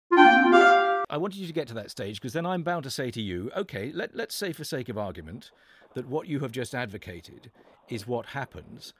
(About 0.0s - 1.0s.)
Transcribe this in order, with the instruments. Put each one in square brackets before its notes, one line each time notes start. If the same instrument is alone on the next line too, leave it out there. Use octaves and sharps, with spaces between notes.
[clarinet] F4
[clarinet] D4 [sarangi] G5
[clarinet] A#3
C4
F4
[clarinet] G4 [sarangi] F5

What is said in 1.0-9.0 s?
I wanted you to get to that stage because then I'm bound to say to you, okay, let let's say for sake of argument that what you have just advocated is what happens.